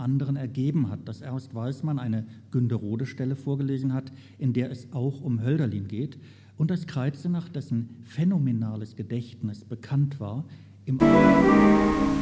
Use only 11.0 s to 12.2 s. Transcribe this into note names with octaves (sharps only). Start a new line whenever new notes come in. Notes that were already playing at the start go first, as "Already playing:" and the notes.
Already playing: D3 G3 A#3 C#4 E4
B4
D#3 G#3 C#4 G4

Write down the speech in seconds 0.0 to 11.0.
anderen ergeben hat, dass Ernst Weismann eine Günderode-Stelle vorgelesen hat, in der es auch um Hölderlin geht, und dass Kreuzenach, dessen phänomenales Gedächtnis bekannt war, im